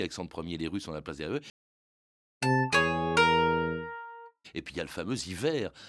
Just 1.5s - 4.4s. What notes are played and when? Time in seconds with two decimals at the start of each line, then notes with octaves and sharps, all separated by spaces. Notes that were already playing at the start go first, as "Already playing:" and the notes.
2.43 C3 A5
2.73 E2 G#4 C#5
3.17 A#4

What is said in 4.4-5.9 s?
Et puis il y a le fameux hiver